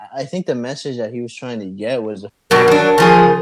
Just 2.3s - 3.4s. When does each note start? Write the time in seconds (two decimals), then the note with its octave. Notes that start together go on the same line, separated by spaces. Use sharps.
2.51 G2 B2 F#3 A#4
2.68 F#3 D4
2.98 C#3 F3 G#4